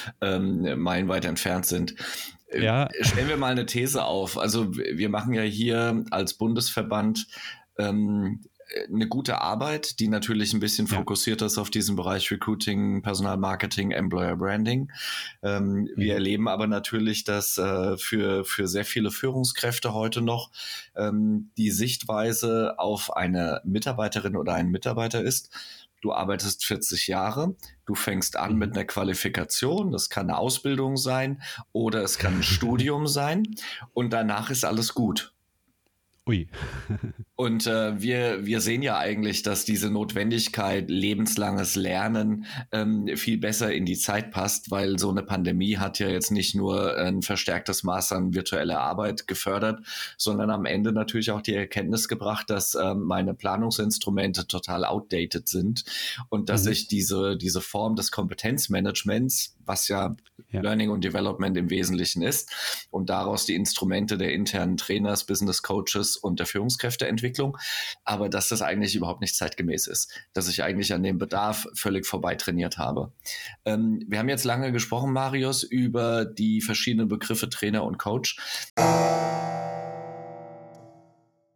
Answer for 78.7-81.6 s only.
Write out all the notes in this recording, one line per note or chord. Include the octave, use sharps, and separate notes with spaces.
A#2 D#3 E3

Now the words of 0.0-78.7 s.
ähm, meilenweit entfernt sind. Ja. Stellen wir mal eine These auf. Also wir machen ja hier als Bundesverband ähm, eine gute Arbeit, die natürlich ein bisschen ja. fokussiert ist auf diesen Bereich Recruiting, Personalmarketing, Employer Branding. Ähm, mhm. Wir erleben aber natürlich, dass äh, für, für sehr viele Führungskräfte heute noch ähm, die Sichtweise auf eine Mitarbeiterin oder einen Mitarbeiter ist, du arbeitest 40 Jahre, du fängst an mhm. mit einer Qualifikation, das kann eine Ausbildung sein oder es kann ein Studium sein und danach ist alles gut. Ui. und äh, wir, wir sehen ja eigentlich, dass diese Notwendigkeit, lebenslanges Lernen ähm, viel besser in die Zeit passt, weil so eine Pandemie hat ja jetzt nicht nur ein verstärktes Maß an virtueller Arbeit gefördert, sondern am Ende natürlich auch die Erkenntnis gebracht, dass ähm, meine Planungsinstrumente total outdated sind und dass mhm. ich diese, diese Form des Kompetenzmanagements, was ja, ja Learning und Development im Wesentlichen ist, und daraus die Instrumente der internen Trainers, Business Coaches, und der Führungskräfteentwicklung, aber dass das eigentlich überhaupt nicht zeitgemäß ist, dass ich eigentlich an dem Bedarf völlig vorbei trainiert habe. Ähm, wir haben jetzt lange gesprochen, Marius, über die verschiedenen Begriffe Trainer und Coach.